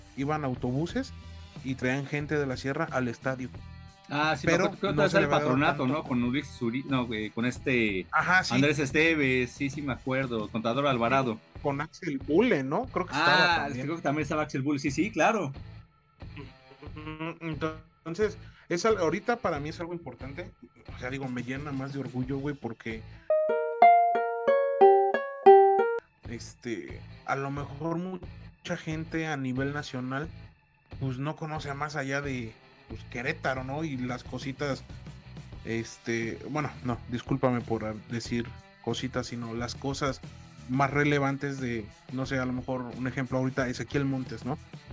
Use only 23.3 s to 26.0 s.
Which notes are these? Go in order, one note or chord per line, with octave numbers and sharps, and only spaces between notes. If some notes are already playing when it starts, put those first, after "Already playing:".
Already playing: D#5
A#4
F5
A#4
C#5
G4
C#5
G4
A#4